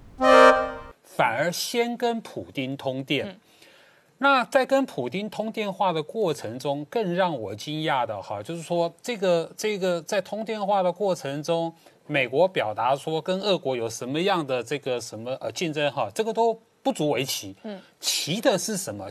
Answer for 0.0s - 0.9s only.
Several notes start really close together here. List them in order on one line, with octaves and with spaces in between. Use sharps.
C4 D#5 D5 C5 A#4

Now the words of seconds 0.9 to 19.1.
反而先跟普丁通电。那在跟普丁通电话的过程中，更让我惊讶的哈，就是说这个这个在通电话的过程中，美国表达说跟俄国有什么样的这个什么呃竞争哈，这个都不足为奇。嗯，奇的是什么？